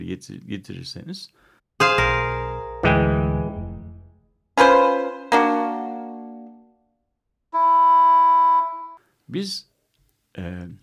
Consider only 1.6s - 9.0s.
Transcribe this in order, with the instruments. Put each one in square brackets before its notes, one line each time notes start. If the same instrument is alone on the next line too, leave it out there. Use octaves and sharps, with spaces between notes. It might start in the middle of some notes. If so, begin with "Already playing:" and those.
[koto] G#4 C5 F5
[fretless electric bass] B1 [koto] A#4
[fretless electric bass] D2 A2 [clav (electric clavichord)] E3 G#3 G5
[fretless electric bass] F1
[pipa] C#4 F4 B4 C5
A#3 D4 F#4
[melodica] E4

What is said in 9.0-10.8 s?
biz e,